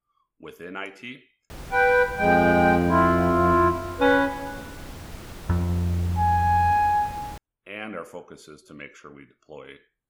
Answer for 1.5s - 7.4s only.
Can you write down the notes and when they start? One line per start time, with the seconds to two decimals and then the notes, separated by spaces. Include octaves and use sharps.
1.72 B4 G5
2.18 F2 G#3 G5
2.88 E4 F4
4.00 C#4 B4
5.49 F2
6.18 G#5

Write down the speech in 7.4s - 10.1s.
And our focus is to make sure we deploy,